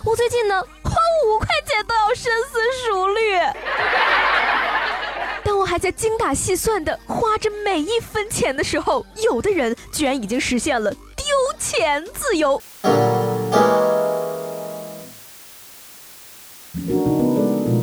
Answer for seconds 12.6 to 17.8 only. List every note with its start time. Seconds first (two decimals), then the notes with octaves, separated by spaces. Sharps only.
12.84 A#2 D3 F#3 G3
13.52 E3 G#3 A#3 C#4 G4
16.74 E3 F3 A3 C#4
16.88 D4 F#4 A#4
17.06 C#3 D#4
17.19 B3 A#4 B4
17.36 G#3 G#4 A4 D5
17.65 B2 F3 G#3 A3 F4 A#4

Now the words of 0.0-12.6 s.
我最近呢，花五块钱都要深思熟虑。当我还在精打细算的花着每一分钱的时候，有的人居然已经实现了。丢钱自由。